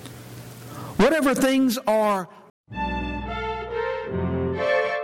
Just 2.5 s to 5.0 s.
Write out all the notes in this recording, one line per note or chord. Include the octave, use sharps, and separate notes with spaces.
B1 G#2 D4 A5
A4 F5
A4 A#4 C5
F2 A2 C3 F#3
A4 C5 D5 E5 F5 C#6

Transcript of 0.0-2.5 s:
whatever things are